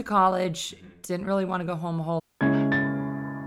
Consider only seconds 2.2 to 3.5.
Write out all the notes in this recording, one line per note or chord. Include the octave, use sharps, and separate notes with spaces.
C#3 G#3 C#4 E4 G#6
A6